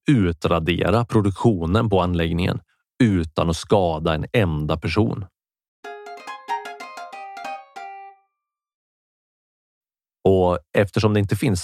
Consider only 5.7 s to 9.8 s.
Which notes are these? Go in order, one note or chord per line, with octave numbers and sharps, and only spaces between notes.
G#4 F5
F5
C5 D#5
G#5 C6
G#4 G5 A#5
F5 G#5
C5 D#5 F5
F5
G4 D#5
F5
C#5 D#5 G5
G4 F5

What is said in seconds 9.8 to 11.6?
Och eftersom det inte finns